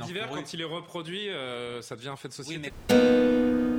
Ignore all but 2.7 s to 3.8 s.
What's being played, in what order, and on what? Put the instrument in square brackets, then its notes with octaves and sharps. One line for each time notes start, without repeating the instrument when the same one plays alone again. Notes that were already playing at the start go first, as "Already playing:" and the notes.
[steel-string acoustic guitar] F#2 F3 A#3 B3 D#4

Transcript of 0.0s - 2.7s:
Le fait divers, quand il est reproduit, euh, ça devient un fait de société.